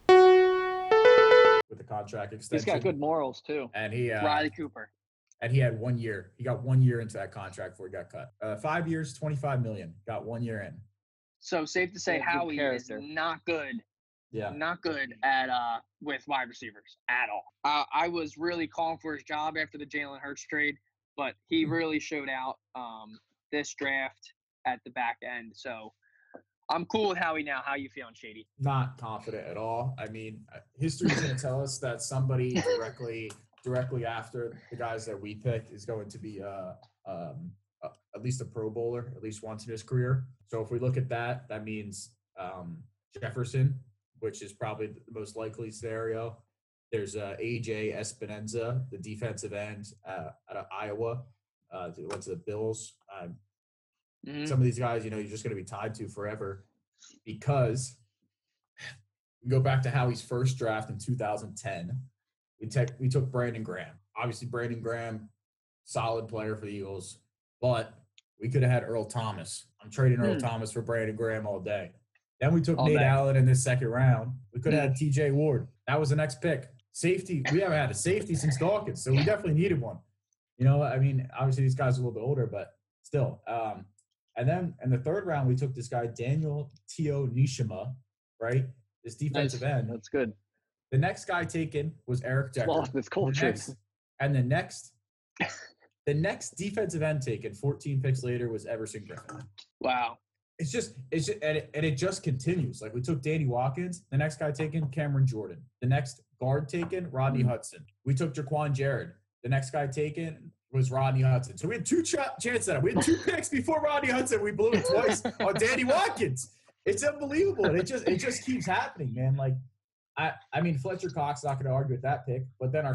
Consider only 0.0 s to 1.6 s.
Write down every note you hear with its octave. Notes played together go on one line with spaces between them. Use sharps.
F#4
A4
B4
A4
B4
A4